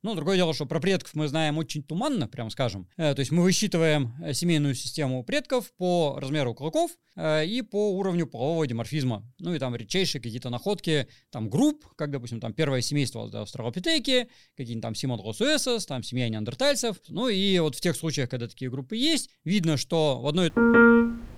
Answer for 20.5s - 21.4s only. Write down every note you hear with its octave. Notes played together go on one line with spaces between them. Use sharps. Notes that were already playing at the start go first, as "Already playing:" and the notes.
A#3
A#3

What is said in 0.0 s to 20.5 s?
Но другое дело, что про предков мы знаем очень туманно, прям скажем. Э, то есть мы высчитываем э, семейную систему предков по размеру клыков э, и по уровню полового диморфизма. Ну и там редчайшие какие-то находки, там групп, как, допустим, там первое семейство да, австралопитеки, какие-нибудь там симодросуэсос, там семья неандертальцев. Ну и вот в тех случаях, когда такие группы есть, видно, что в одной и